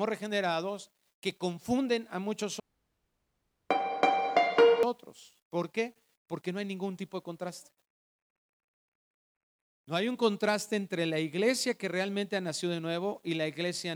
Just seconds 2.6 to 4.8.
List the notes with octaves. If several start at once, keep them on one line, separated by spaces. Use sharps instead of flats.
G5
G5
F5
A#4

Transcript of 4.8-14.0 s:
otros. ¿Por qué? Porque no hay ningún tipo de contraste. No hay un contraste entre la iglesia que realmente ha nacido de nuevo y la iglesia